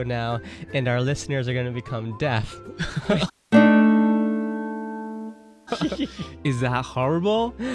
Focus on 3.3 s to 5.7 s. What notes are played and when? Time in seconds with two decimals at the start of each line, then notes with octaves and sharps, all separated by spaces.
3.52 A3 D4 D#4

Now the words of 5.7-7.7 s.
Is that horrible？